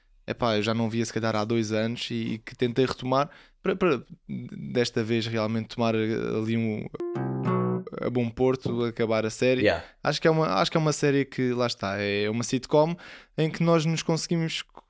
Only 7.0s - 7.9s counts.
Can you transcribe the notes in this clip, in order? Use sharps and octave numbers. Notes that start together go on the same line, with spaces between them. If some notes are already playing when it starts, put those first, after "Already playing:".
Already playing: F4
C2
B2 F#3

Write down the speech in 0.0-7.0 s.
epá, eu já não via se calhar há dois anos e, e que tentei retomar para, para desta vez realmente tomar ali um,